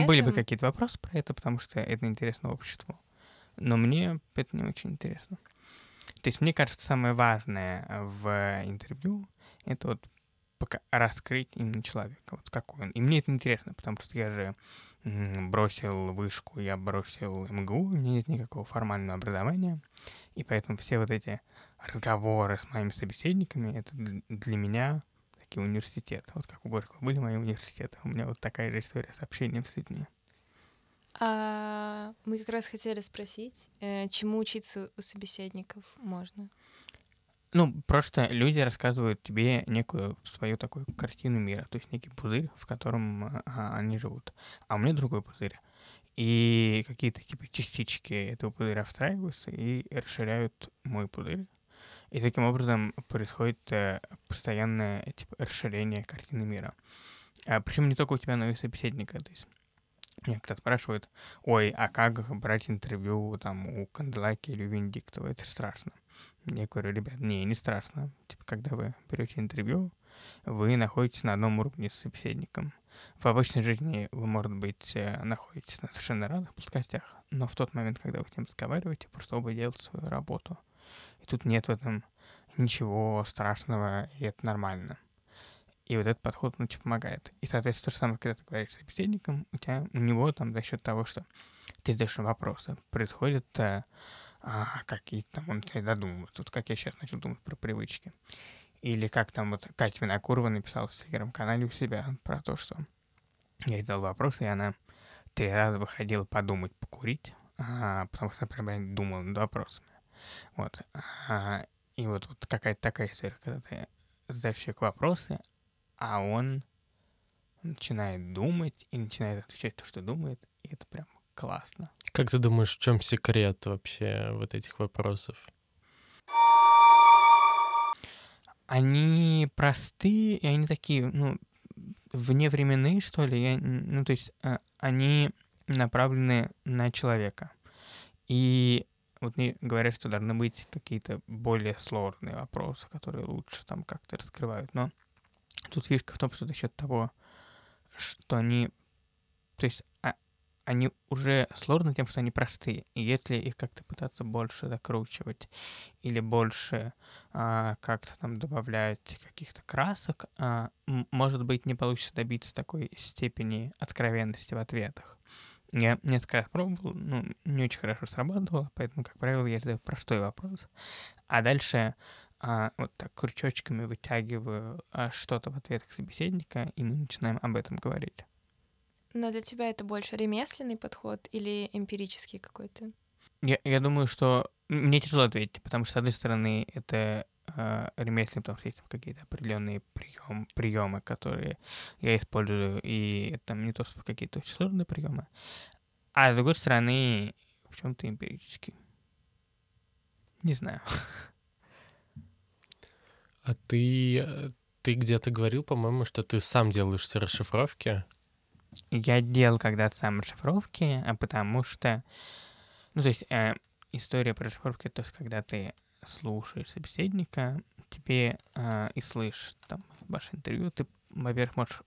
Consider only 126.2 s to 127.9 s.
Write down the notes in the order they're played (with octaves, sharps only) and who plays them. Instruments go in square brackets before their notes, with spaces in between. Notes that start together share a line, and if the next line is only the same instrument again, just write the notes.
[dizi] A#5 [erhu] D6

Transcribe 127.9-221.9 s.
Они простые, и они такие, ну, вневременные, что ли. Я, ну, то есть э, они направлены на человека. И вот мне говорят, что должны быть какие-то более сложные вопросы, которые лучше там как-то раскрывают. Но тут фишка в том, что за счет того, что они, то есть а, они уже сложны тем, что они простые. И если их как-то пытаться больше закручивать или больше а, как-то там добавлять каких-то красок, а, может быть, не получится добиться такой степени откровенности в ответах. Я несколько раз пробовал, ну, не очень хорошо срабатывало, поэтому, как правило, я задаю простой вопрос. А дальше а, вот так крючочками вытягиваю а, что-то в ответах собеседника, и мы начинаем об этом говорить. Но для тебя это больше ремесленный подход или эмпирический какой-то? Я, я думаю, что мне тяжело ответить, потому что, с одной стороны, это э, ремесленный, потому что есть какие-то определенные прием, приемы, которые я использую, и это не то, что какие-то очень сложные приемы. А с другой стороны, в чем-то эмпирический. Не знаю. А ты, ты где-то говорил, по-моему, что ты сам делаешь все расшифровки? Я делал когда-то сам расшифровки, а потому что... Ну, то есть, э, история про расшифровки, то есть, когда ты слушаешь собеседника, тебе э, и слышишь там ваше интервью, ты, во-первых, можешь